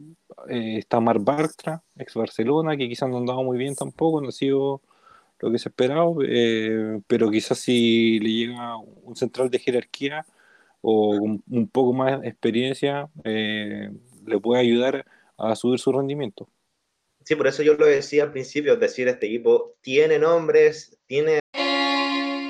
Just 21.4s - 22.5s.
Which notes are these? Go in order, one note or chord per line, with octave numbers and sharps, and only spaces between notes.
C#4 F4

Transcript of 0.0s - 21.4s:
eh, está Mar Bartra, ex Barcelona, que quizás no andaba muy bien tampoco, no ha sido lo que se esperaba, eh, pero quizás si le llega un central de jerarquía o un, poco más de experiencia, eh, le puede ayudar a subir su rendimiento. Sí, por eso yo lo decía al principio, es decir, este equipo tiene nombres, tiene